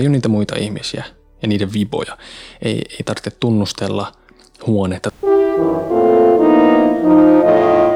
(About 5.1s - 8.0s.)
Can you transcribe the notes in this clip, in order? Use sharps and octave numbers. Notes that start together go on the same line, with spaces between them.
E4 G4
F#2 D#3 E3
A2 A#3 C4 F4 A4
F3 A#3 B3 D#4 E4
F3 D#4
E2 A2 F4 D#5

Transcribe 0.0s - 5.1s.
ei ole niitä muita ihmisiä ja niiden viboja. Ei, ei tarvitse tunnustella huonetta,